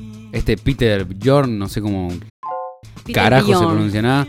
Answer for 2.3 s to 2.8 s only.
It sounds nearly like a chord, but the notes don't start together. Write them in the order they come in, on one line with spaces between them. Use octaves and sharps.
C6 A5 F#5 C5